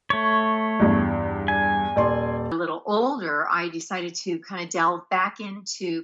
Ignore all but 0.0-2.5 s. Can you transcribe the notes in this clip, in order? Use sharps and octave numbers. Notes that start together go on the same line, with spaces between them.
A3 C#5
E2 G2
G#5
D#1 D5 C6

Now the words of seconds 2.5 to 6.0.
a little older, I decided to kind of delve back into